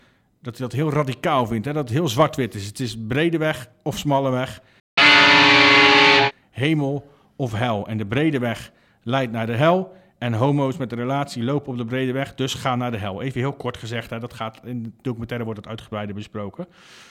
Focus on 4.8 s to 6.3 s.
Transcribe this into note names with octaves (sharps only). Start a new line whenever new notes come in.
C#3 D4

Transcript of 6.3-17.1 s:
hemel of hel. En de brede weg leidt naar de hel en homo's met een relatie lopen op de brede weg, dus gaan naar de hel. Even heel kort gezegd, hè, dat gaat in de documentaire wordt het uitgebreider besproken.